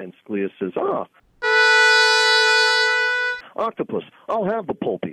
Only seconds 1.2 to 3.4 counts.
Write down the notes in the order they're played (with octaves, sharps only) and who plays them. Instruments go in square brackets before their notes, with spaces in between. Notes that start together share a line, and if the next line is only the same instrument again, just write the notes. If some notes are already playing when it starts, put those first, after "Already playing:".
[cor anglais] A4 [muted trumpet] B4